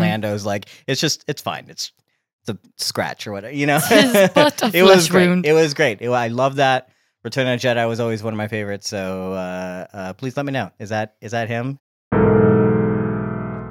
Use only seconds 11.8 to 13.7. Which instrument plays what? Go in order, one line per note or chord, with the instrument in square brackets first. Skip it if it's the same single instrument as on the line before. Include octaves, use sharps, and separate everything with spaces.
[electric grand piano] B1 G#2 E3 A4 A#4 A#5